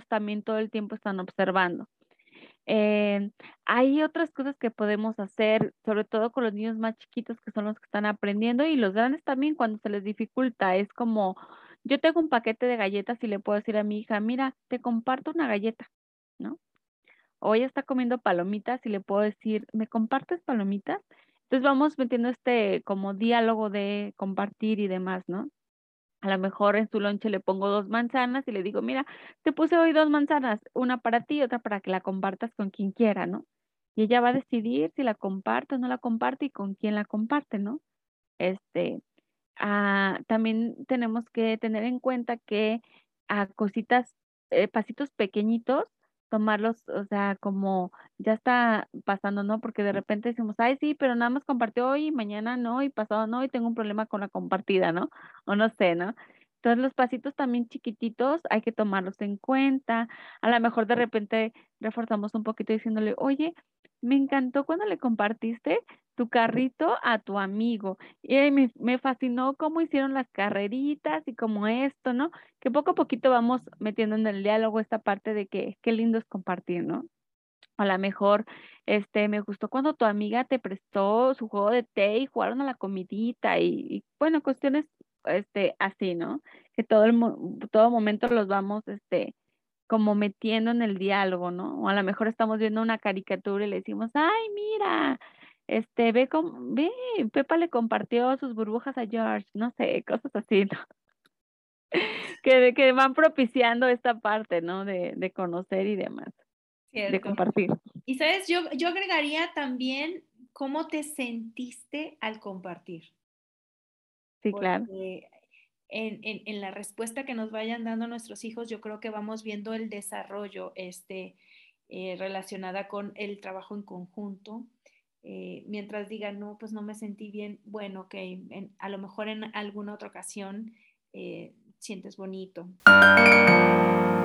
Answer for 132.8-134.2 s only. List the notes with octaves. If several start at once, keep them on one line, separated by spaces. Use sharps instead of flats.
G2 F6
G6
A#3 C#7
D7
C#7
F3 C#7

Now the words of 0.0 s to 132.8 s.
también todo el tiempo están observando. Eh, hay otras cosas que podemos hacer, sobre todo con los niños más chiquitos que son los que están aprendiendo y los grandes también cuando se les dificulta. Es como yo tengo un paquete de galletas y le puedo decir a mi hija, mira, te comparto una galleta, ¿no? O ella está comiendo palomitas y le puedo decir, ¿me compartes palomitas? Entonces vamos metiendo este como diálogo de compartir y demás, ¿no? A lo mejor en su lonche le pongo dos manzanas y le digo, mira, te puse hoy dos manzanas, una para ti y otra para que la compartas con quien quiera, ¿no? Y ella va a decidir si la comparte o no la comparte y con quién la comparte, ¿no? Este, Ah, también tenemos que tener en cuenta que a cositas, eh, pasitos pequeñitos, tomarlos, o sea, como ya está pasando, ¿no? Porque de repente decimos, ay, sí, pero nada más compartió hoy, mañana no, y pasado no, y tengo un problema con la compartida, ¿no? O no sé, ¿no? Entonces los pasitos también chiquititos hay que tomarlos en cuenta. A lo mejor de repente reforzamos un poquito diciéndole, oye, me encantó cuando le compartiste tu carrito a tu amigo. Y me, me, fascinó cómo hicieron las carreritas y como esto, ¿no? Que poco a poquito vamos metiendo en el diálogo esta parte de que qué lindo es compartir, ¿no? A lo mejor, este, me gustó cuando tu amiga te prestó su juego de té y jugaron a la comidita y, y bueno, cuestiones, este, así, ¿no? Que todo el, todo momento los vamos, este, como metiendo en el diálogo, ¿no? O a lo mejor estamos viendo una caricatura y le decimos, ay, mira, este, ve, con, ve, Pepa le compartió sus burbujas a George, no sé, cosas así, ¿no? que, que van propiciando esta parte, ¿no? De, de conocer y demás, de compartir. Y sabes, yo, yo agregaría también cómo te sentiste al compartir. Sí, claro. En, en, en, la respuesta que nos vayan dando nuestros hijos, yo creo que vamos viendo el desarrollo este, eh, relacionada con el trabajo en conjunto, eh, mientras digan, no, pues no me sentí bien, bueno, que a lo mejor en alguna otra ocasión eh, sientes bonito.